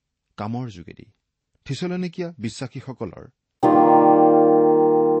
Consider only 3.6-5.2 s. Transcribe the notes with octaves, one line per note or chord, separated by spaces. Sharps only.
D#3 G3 A#3 F4